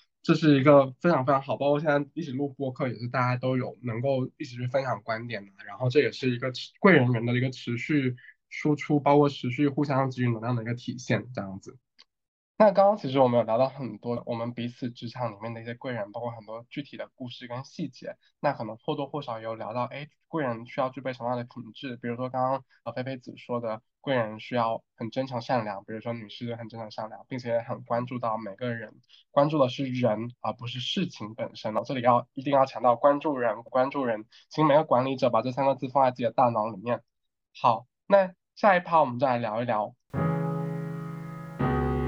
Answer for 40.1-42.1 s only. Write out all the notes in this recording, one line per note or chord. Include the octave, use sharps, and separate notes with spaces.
C#3 E3 G#3
C#2 B2 G#3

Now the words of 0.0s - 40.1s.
这是一个非常非常好。包括现在一起录播客，也是大家都有能够一起去分享观点嘛。然后这也是一个贵人缘的一个持续输出，包括持续互相给予能量的一个体现，这样子。那刚刚其实我们有聊到很多我们彼此职场里面的一些贵人，包括很多具体的故事跟细节。那可能或多或少有聊到，哎，贵人需要具备什么样的品质？比如说刚刚呃菲菲子说的，贵人需要很真诚善良。比如说女士很真诚善良，并且很关注到每个人，关注的是人而不是事情本身。这里要一定要强调关注人，关注人，请每个管理者把这三个字放在自己的大脑里面。好，那下一趴我们再来聊一聊。